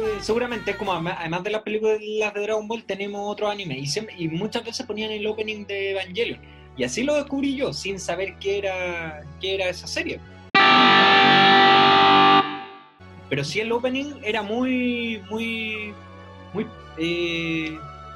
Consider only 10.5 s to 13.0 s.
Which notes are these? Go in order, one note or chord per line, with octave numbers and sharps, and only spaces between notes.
G4 A4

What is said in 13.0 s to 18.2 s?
Pero sí el opening era muy, muy, muy eh,